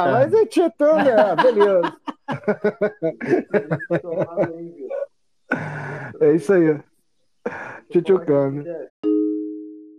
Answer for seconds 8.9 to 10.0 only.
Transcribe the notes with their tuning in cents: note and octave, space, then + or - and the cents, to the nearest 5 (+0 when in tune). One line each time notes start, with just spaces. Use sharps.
D#4 +0 G#4 +25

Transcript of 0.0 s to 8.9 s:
Ah, mas é Tietano, é, beleza. é isso aí. Tchutchucano.